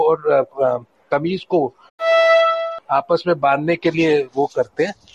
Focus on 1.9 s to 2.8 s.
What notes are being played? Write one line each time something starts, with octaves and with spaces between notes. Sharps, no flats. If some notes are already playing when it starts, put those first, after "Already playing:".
E5